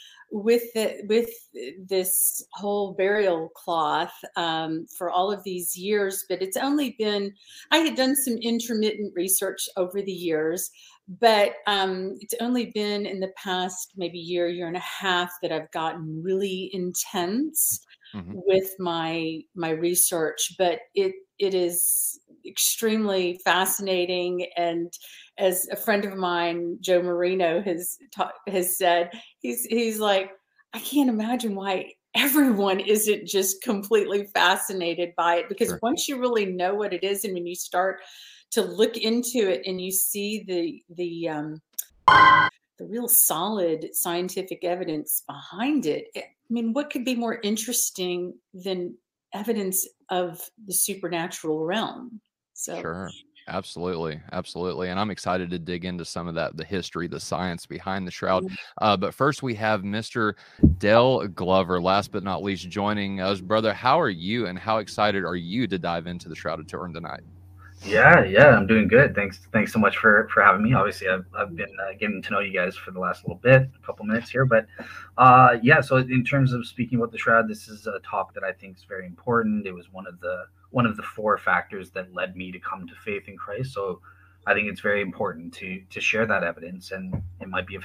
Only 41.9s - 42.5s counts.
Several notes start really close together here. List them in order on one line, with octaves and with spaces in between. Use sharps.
C6 F#6 G6 B6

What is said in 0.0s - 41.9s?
with the, with this whole burial cloth um, for all of these years. But it's only been I had done some intermittent research over the years, but um, it's only been in the past maybe year year and a half that I've gotten really intense mm-hmm. with my my research. But it it is extremely fascinating. And as a friend of mine, Joe Marino, has ta- has said, he's he's like, I can't imagine why everyone isn't just completely fascinated by it because sure. once you really know what it is and when you start to look into it and you see the the um,